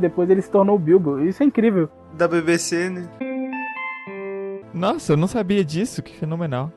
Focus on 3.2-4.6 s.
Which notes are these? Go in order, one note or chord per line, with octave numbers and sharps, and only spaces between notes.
C4
A5
C6
G3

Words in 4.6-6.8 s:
Nossa, eu não sabia disso, que fenomenal.